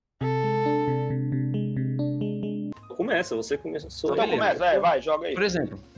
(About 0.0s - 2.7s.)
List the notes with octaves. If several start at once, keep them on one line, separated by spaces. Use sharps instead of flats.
C3 A4
G#3
D4
C3
C3
C3
G#3
C3
D4
G#3
G#3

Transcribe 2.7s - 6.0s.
Começa, você começa. Sou então beleza. começa, vai, vai, joga aí. Por exemplo,